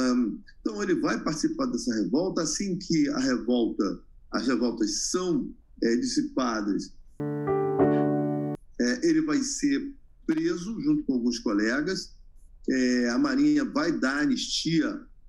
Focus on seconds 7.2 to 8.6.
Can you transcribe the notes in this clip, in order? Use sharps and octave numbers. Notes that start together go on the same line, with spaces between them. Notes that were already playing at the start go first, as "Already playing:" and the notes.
Already playing: D3 A3
G4
D3 A3 D4 F#4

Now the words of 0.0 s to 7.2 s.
Então ele vai participar dessa revolta assim que a revolta, as revoltas são é, dissipadas,